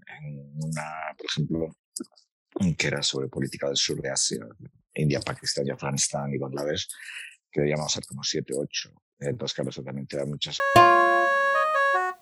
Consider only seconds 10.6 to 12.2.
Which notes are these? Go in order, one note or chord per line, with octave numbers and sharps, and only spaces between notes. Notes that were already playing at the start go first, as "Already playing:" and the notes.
Already playing: C#5
F4
D#5
C#5
F#4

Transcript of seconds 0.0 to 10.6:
en una, por ejemplo, que era sobre política del sur de Asia, India, Pakistán y Afganistán y Bangladesh, que debíamos ser como 7 o 8. Entonces, claro, eso también te da muchas